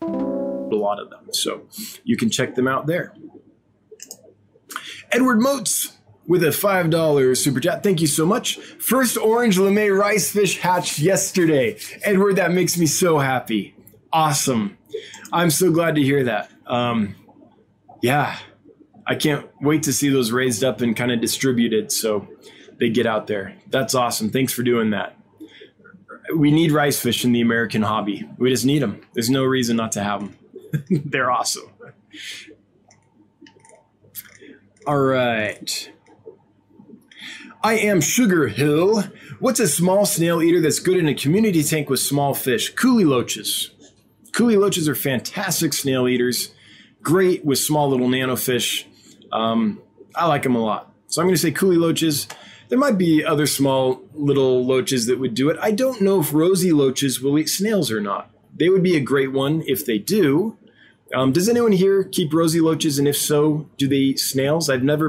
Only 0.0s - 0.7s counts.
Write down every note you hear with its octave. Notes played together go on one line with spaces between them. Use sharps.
E4
G3
C4
C#4